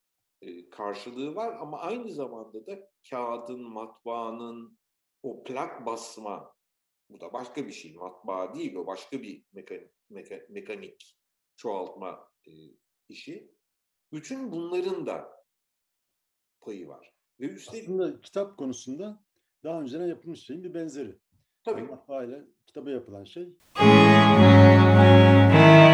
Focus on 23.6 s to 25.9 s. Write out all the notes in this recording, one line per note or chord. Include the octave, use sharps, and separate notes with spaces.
A2 E3 G#3 C#4 G#4
G#2 F#3 C#4
G#2 F#3 C#4
D#3 A3 E4